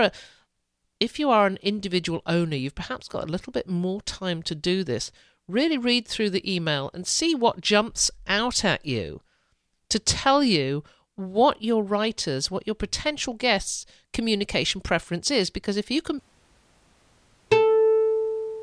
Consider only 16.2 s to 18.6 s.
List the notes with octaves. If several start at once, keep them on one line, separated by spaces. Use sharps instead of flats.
A4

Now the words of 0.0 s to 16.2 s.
a if you are an individual owner, you've perhaps got a little bit more time to do this. Really read through the email and see what jumps out at you to tell you what your writers, what your potential guests' communication preference is. Because if you can